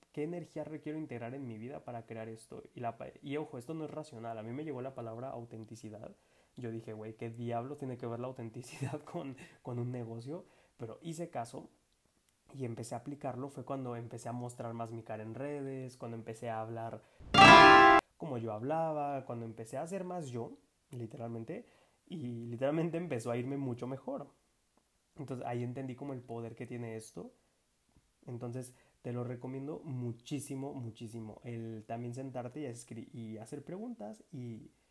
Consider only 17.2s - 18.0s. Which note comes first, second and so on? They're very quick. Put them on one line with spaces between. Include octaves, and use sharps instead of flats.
F5 G4 E5 E4 F4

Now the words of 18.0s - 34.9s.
como yo hablaba, cuando empecé a ser más yo, literalmente, y literalmente empezó a irme mucho mejor. Entonces ahí entendí como el poder que tiene esto. Entonces te lo recomiendo muchísimo, muchísimo. El también sentarte y, y hacer preguntas y